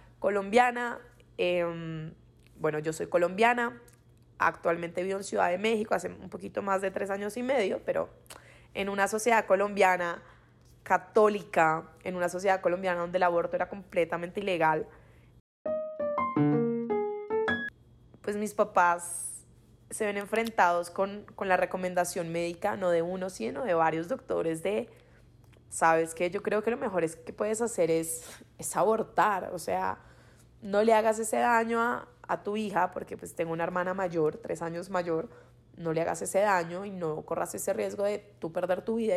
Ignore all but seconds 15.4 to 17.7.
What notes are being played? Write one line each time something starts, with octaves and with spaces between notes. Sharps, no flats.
D#5
D5
C6
D3
A#3
G#4
A4
G#6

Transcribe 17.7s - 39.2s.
pues mis papás se ven enfrentados con, con la recomendación médica, no de uno, sino de varios doctores de, sabes que yo creo que lo mejor es que puedes hacer es, es abortar, o sea, no le hagas ese daño a, a tu hija, porque pues tengo una hermana mayor, tres años mayor, no le hagas ese daño y no corras ese riesgo de tú perder tu vida